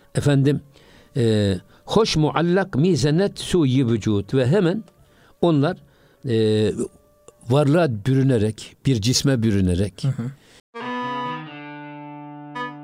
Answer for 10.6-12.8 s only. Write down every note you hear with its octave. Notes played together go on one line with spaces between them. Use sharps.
A#3
B2 B3
C#3
D#3
D3
B3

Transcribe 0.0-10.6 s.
Efendim e, hoş muallak mizenet suyi vücut ve hemen onlar e, varlığa bürünerek, bir cisme bürünerek hı hı.